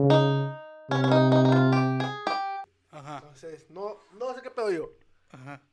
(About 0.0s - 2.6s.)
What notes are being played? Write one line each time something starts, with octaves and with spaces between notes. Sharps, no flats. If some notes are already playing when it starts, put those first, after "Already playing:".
Already playing: C#3
D#4
C3 C#4
C#4
D#4
D#4
D#4
F4
G4
G#4
G4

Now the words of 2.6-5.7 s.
Ajá. Entonces, no, no sé qué pedo yo. Ajá.